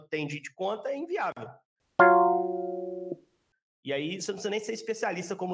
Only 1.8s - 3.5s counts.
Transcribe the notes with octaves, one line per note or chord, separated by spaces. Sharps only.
F#3 F4 C#5 F5